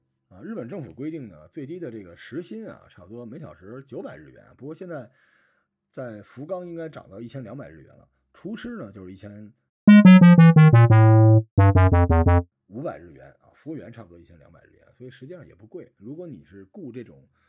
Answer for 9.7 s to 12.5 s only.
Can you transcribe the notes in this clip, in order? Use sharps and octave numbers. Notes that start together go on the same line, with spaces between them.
G#3
F#3
F3
E3
D#3
A#2
A2
G2
F#2
F2
E2
F2